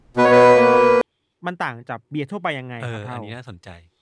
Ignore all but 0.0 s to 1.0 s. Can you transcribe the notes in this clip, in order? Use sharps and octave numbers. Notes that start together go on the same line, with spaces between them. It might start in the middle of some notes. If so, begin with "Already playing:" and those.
B2 B4
C#5
B4
A#3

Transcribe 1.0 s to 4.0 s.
มันต่างจากเบียร์ทั่วไปยังไงเอครับอเท่าอันนี้น่าสนใจ